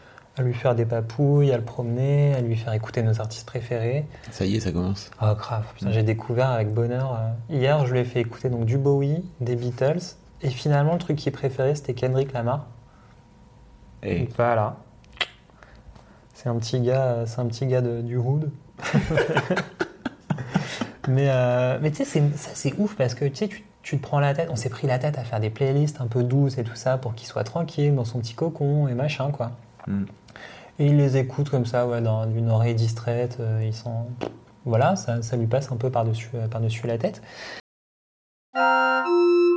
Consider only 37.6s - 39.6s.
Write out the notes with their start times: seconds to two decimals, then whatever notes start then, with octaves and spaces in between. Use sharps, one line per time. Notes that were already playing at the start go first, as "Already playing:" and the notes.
38.55 C4 F5 A#5 F6
39.05 F4 E6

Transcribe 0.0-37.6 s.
à lui faire des papouilles, à le promener, à lui faire écouter nos artistes préférés. Ça y est, ça commence. Ah grave, j'ai découvert avec bonheur. euh, hier, je lui ai fait écouter donc du Bowie, des Beatles, et finalement le truc qu'il préférait c'était Kendrick Lamar. Et Donc, Voilà. C'est un petit gars, euh, c'est un petit gars de- du hood. mais euh, mais tu sais, c'est- ça c'est ouf parce que tu sais, tu, tu te prends la tête. On s'est pris la tête à faire des playlists un peu douces et tout ça pour qu'il soit tranquille dans son petit cocon et machin quoi. Mm. Et il les écoute comme ça, ouais, dans d'une oreille distraite. euh, ils sont, voilà, ça, ça lui passe un peu par-dessus euh, par-dessus la tête.